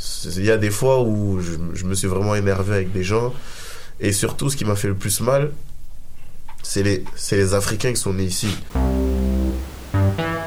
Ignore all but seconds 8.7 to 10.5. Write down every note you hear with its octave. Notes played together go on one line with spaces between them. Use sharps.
C2
G2
E3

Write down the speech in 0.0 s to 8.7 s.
il y a des fois où je, je me suis vraiment énervé avec des gens et surtout ce qui m'a fait le plus mal c'est les c'est les africains qui sont nés ici